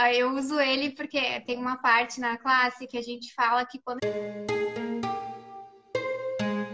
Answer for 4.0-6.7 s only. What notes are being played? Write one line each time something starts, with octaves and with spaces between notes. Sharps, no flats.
G#3
G#4
A#3
G4
C5
G#3